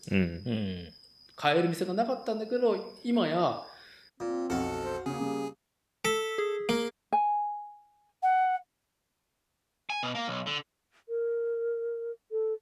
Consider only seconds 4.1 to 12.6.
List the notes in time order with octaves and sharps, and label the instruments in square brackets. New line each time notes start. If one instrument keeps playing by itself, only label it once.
[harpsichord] A#2 [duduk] C4
[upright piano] B1 F2 [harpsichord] F#4 F5 F#5 [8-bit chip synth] A4
[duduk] C5
[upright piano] C#3 C#4 [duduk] A#3 [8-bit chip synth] G#4
[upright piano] C#3 G3
[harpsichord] A4 [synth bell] E6 B6
[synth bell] G#4
[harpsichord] A#3
[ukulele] G#5
[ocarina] F#5
[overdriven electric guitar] G#5
B2
A#3
B1
D3
[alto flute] A#4
A4